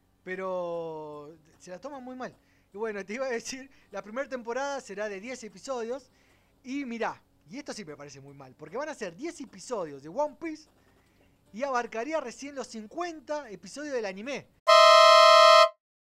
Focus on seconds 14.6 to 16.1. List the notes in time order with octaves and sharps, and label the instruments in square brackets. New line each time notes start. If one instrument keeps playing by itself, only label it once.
[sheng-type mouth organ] D#5 E5 C6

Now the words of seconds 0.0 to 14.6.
pero se la toman muy mal. Y bueno, te iba a decir, la primera temporada será de 10 episodios. Y mirá, y esto sí me parece muy mal, porque van a ser 10 episodios de One Piece y abarcaría recién los 50 episodios del anime.